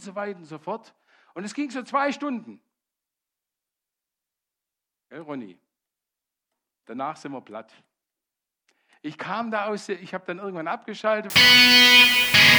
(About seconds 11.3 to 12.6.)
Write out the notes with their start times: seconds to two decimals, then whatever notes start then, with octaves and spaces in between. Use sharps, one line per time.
11.37 B3 B4
12.35 G#3 B3